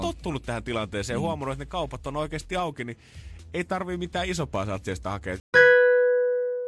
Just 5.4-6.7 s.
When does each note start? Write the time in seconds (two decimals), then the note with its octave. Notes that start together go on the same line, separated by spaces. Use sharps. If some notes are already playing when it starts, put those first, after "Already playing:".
5.54 B4 G#6 B6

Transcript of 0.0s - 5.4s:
tottunut tähän tilanteeseen ja huomannut, että ne kaupat on oikeasti auki, niin ei tarvii mitään isompaa satseesta hakea.